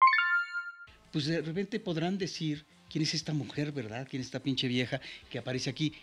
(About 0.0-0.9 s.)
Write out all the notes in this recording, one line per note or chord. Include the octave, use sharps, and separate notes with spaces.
C6
C#7
A6
F6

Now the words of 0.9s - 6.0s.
pues de repente podrán decir ¿Quién es esta mujer, verdad? ¿Quién es esta pinche vieja que aparece aquí?